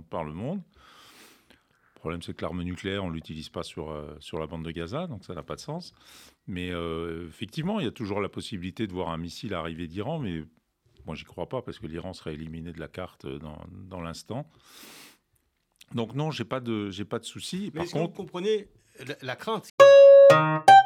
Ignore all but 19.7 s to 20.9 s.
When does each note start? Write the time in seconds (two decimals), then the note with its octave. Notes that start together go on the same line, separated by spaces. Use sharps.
19.80 C#5
20.30 D#3
20.68 G5